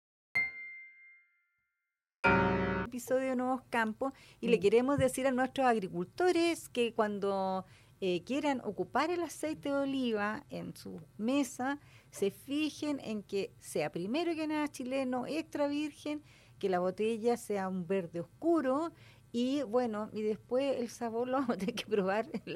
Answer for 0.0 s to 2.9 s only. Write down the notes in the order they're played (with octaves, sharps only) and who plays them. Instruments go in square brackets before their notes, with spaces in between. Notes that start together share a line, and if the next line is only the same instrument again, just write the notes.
[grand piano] C7
C2 G#2 F#3 F6 D7 D#7